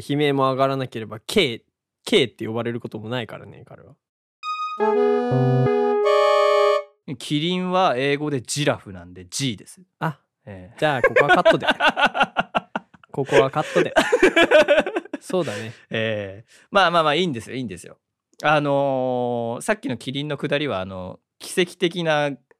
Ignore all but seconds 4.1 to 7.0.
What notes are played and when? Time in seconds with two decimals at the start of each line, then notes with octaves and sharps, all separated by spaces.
4.43 D#6
4.80 A3 G#4
4.94 B3
5.31 C3
5.66 G#4
6.05 D5 D#5 C#6